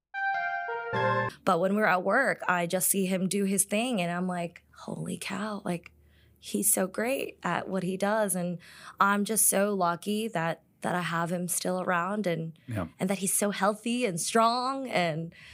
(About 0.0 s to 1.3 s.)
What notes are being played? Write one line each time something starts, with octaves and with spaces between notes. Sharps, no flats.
G5
F5
A#4
A#2 G3 C5 A5 G#6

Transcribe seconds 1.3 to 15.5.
But when we're at work, I just see him do his thing, and I'm like, holy cow, like he's so great at what he does and i'm just so lucky that that i have him still around and Yeah. and that he's so healthy and strong and